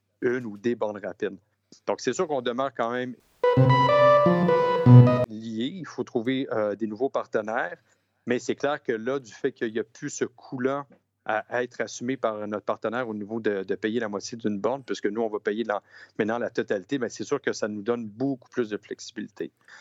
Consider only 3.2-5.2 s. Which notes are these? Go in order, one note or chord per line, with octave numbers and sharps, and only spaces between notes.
B4
C3
B5
D5
F3
B4
B2
D#5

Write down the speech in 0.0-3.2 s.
une ou des bornes rapides. Donc, c'est sûr qu'on demeure quand même